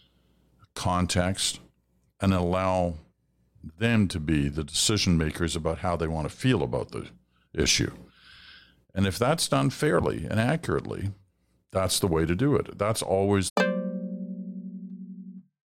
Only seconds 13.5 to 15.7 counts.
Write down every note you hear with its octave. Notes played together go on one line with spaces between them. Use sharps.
F#3 G3 A#3 C5 D5